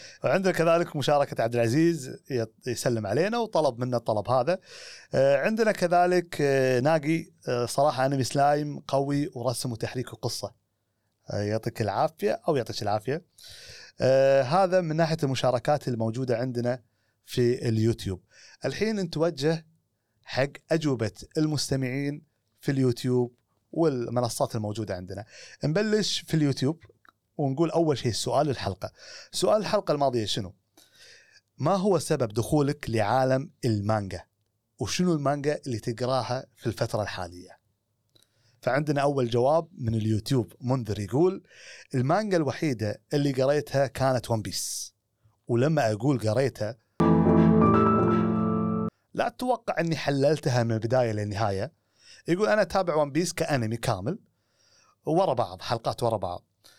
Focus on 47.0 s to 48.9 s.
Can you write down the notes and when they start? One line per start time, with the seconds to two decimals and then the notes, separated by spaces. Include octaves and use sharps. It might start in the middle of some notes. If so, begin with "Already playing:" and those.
Already playing: F2 E3 A3 D6
47.25 F2 E3 A3
47.61 A2 G3 D6
47.74 E6
47.86 E6
47.98 A2 F3 A3
48.08 E6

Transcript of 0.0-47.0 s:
وعندنا كذلك مشاركة عبد العزيز يسلم علينا وطلب منا الطلب هذا. آه، عندنا كذلك آه، ناقي آه، صراحة أنمي سلايم قوي ورسم وتحريك وقصة يعطيك العافية أو يعطيك العافية. هذا من ناحية المشاركات الموجودة عندنا في اليوتيوب. الحين نتوجه حق أجوبة المستمعين في اليوتيوب والمنصات الموجودة عندنا. نبلش في اليوتيوب. ونقول أول شيء سؤال الحلقة سؤال الحلقة الماضية شنو؟ ما هو سبب دخولك لعالم المانجا؟ وشنو المانجا اللي تقراها في الفترة الحالية؟ فعندنا أول جواب من اليوتيوب منذر يقول المانجا الوحيدة اللي قريتها كانت One Piece ولما أقول قريتها